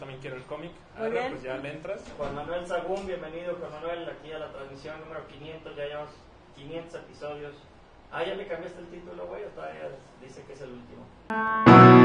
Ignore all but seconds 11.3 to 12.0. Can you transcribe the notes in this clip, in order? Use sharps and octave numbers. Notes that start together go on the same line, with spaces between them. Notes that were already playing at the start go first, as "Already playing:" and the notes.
Already playing: A3
B2 F#3 B3 E4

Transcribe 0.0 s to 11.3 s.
también quiero el cómic. Ahora, pues ya le entras. Juan Manuel Sagún, bienvenido Juan Manuel aquí a la transmisión número 500, ya llevamos 500 episodios. Ah, ya le cambiaste el título, güey, o todavía dice que es el último.